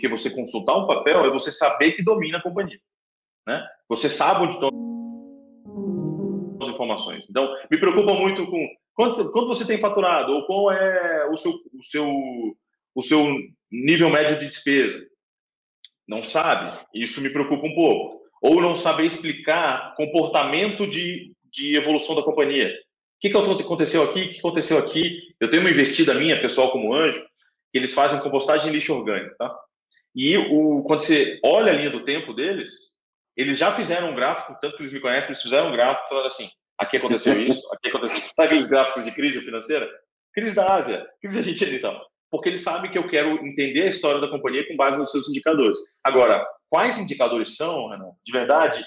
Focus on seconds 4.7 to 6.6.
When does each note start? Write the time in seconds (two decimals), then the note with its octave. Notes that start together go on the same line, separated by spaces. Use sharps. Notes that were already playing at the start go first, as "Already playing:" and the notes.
Already playing: A#3 C#4
5.65 G#3
5.76 G3
5.87 F3
5.97 D#3
6.18 G3
6.22 F3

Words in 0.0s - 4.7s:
que você consultar um papel, é você saber que domina a companhia. Né? Você sabe onde estão